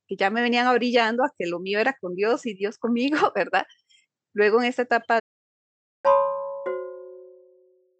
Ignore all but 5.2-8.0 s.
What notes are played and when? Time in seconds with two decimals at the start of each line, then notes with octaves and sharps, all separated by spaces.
6.05 C#5 A5 B5 C6 D#6
6.66 F#4 C5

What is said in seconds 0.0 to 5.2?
que ya me venían brillando a que lo mío era con Dios y Dios conmigo, ¿verdad? Luego en esta etapa